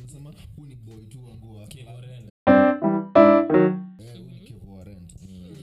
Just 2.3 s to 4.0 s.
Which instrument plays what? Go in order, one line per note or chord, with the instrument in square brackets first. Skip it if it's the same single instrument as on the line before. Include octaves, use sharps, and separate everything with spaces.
[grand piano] G2 C4 D4
E3 G3
G#2 D4 E4
D#3 F#3